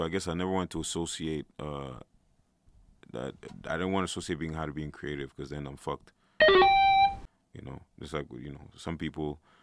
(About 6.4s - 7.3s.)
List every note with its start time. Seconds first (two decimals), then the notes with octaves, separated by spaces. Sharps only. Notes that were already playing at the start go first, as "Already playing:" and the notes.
6.42 D#5
6.48 G4
6.55 F#4
6.62 G5